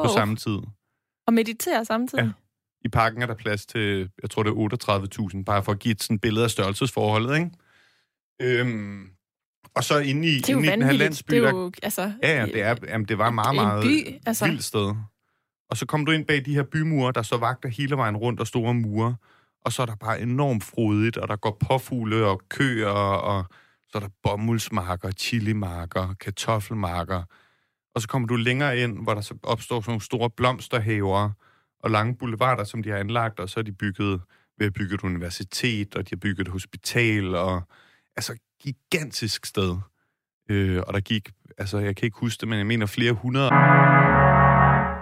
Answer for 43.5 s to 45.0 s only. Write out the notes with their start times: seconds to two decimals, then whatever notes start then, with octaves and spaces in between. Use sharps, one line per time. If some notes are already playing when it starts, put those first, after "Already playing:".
Already playing: C#3 E3 B3 D4
44.04 D2 C#3 F#3